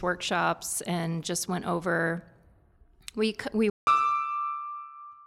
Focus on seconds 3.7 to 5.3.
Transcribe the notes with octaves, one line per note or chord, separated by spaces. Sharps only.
D6 E6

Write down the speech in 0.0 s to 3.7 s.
workshops and just went over. We we